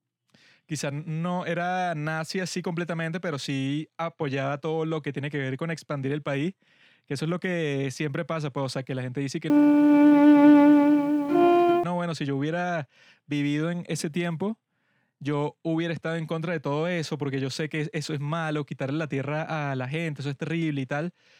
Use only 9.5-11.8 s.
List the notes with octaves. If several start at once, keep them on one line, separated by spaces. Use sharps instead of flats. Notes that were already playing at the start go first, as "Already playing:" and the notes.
Already playing: D4
F4